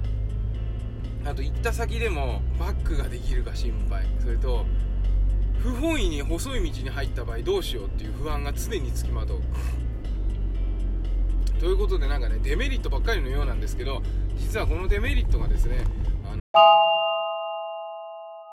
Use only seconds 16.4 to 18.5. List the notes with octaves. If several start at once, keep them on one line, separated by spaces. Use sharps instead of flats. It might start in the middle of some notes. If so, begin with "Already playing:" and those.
E5 G#5 C6 D#6 F7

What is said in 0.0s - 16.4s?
あと行った先でもバックができるか心配。それと不本意に細い道に入った場合どうしようっていう不安が常につきまとう。ということでなんかねデメリットばっかりのようなんですけど実はこのデメリットがですね